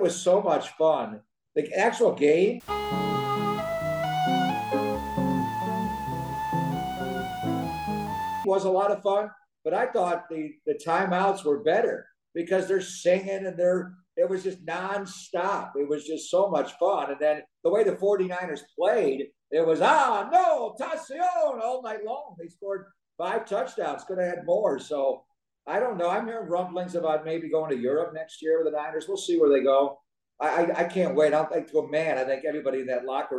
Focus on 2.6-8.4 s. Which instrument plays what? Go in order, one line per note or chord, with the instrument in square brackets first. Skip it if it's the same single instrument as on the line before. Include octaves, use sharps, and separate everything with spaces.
[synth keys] C#2 [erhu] G#4
[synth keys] C#3 F#3 A3 D#4
C3
E3 G#3
[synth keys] G#1 [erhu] E5
[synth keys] F#2 D#3
[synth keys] D#3 [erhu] F#5
[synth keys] F#3 C4
[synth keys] A2 [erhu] G#5
[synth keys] G#3 C#4 G#4 C5
[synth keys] C#2 [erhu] A5
[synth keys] C#3 F#3 C4
A2
F#3 A3
C#2
C3 E3
[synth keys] C#2 [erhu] A5
[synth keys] C#3 E3 C4
[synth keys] C2 [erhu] F#5
[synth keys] C3 F#3
A1
A2 E3 C4 E4
[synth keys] D#2 [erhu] G#5
[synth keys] D#3 G#3
[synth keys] F#2 [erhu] A5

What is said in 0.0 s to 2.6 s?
was so much fun. The actual game